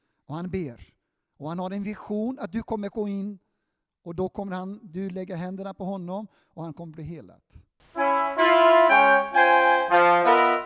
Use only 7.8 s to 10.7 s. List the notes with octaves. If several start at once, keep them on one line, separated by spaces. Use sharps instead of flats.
C#4 E4
E4 F4
G#3 C#4 C#5 G5
C#4 F4 C5 G5 G#5
F3
B3 F4 A#4 D#5 E5 B5